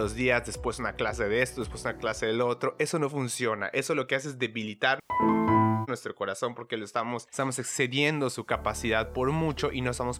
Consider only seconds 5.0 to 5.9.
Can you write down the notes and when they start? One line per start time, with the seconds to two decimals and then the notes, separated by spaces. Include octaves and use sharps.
5.10 B5
5.20 E3 A3
5.29 C6
5.47 A2 B5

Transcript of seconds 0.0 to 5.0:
los días, después una clase de esto, después una clase del otro. Eso no funciona. Eso lo que hace es debilitar